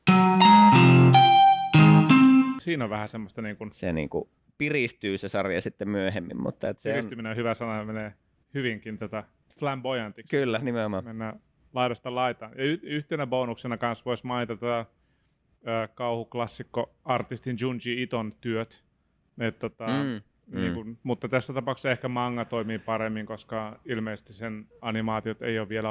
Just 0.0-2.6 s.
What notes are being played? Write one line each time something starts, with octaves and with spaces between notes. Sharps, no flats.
F#3
G#3 A#5
C3 F3
G5
D#3 G#3
C4